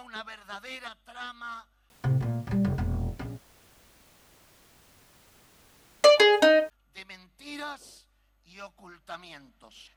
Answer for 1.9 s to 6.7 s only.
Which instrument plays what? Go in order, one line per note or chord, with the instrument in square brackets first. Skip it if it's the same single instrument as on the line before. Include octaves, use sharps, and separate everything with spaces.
[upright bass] A2 C3
A#2 A3
A#2 G3
F1
E1 A#2
A#1 C#4
[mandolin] D5
G#4
D#4